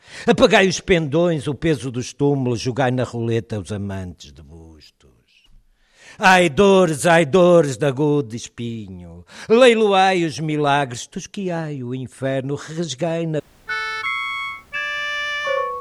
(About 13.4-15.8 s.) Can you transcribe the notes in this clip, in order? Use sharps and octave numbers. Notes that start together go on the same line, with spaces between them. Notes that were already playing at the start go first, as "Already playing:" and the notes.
A4 F#6 C#7
C#6 E6 C7
D5 G#6 E7
C5 C#5 C#6
B4 C#6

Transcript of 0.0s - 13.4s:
Apagai os pendões, o peso dos túmulos, jogai na roleta os amantes de bustos. Ai dores, ai dores de agudo espinho, leiloai os milagres, tosquiai o inferno, resgai na